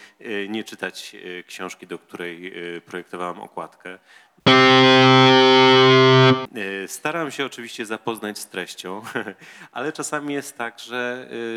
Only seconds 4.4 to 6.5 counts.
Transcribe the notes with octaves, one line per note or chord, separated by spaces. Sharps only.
C4 G4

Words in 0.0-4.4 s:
y, nie czytać y, książki, do której projektowałem okładkę.